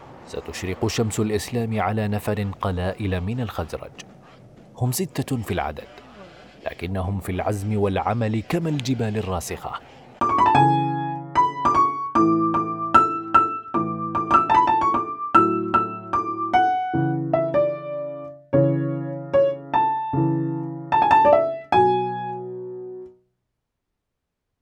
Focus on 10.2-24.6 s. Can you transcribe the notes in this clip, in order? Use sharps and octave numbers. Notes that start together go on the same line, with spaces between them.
D6
C#6
B5
A5
C#3 E3 G#5
B5
D6
C#6
A2 E3 D6
D6
E6
E6
A2 E3 D6
D6
D6
E6
A5
B5
A5
C#6
D6
A2 F#3 E6
E6
D6
F#5
C#3 E3
E5
D5
C#3 E3 C#5
C#5
A5
C#3 E3
A5
G#5
A5
D5
E5
B2 F#3 G#5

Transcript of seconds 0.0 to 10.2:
ستشرق شمس الإسلام على نفر قلائل من الخزرج. هم ستة في العدد لكنهم في العزم والعمل كما الجبال الراسخة.